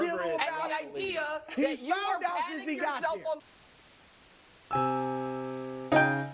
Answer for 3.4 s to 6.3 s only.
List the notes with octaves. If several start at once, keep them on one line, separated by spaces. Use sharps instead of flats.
C3 G#5 E6
C#3 D#4 G5